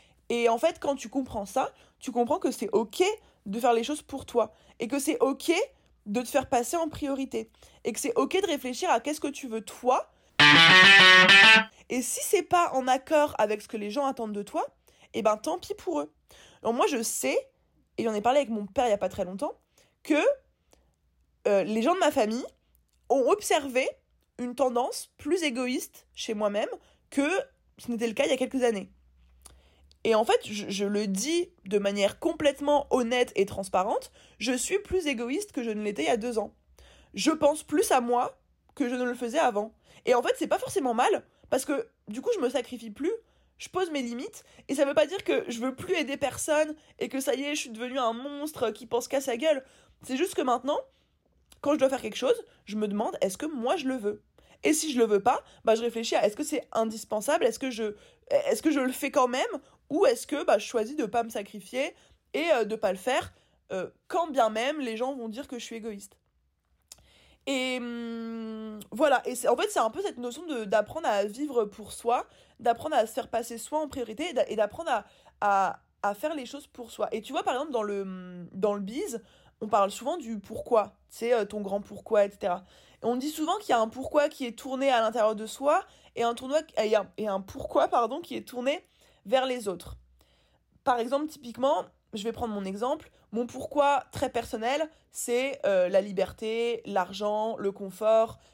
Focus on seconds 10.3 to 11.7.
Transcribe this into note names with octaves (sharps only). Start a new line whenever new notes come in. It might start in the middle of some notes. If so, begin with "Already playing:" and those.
D3
E3
F#3
G3
F#3
G3
A3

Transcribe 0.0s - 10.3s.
Et en fait, quand tu comprends ça, tu comprends que c'est OK de faire les choses pour toi et que c'est OK de te faire passer en priorité et que c'est ok de réfléchir à qu'est-ce que tu veux toi.